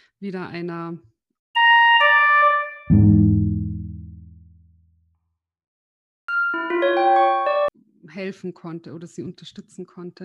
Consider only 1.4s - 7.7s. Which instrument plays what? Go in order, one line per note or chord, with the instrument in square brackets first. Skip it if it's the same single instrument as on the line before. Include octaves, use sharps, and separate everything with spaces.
[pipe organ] A#5
D5
[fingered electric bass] E2 G#2
[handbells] F6
E4
F4
C#5
G5
C#6
D5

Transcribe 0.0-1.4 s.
wieder einer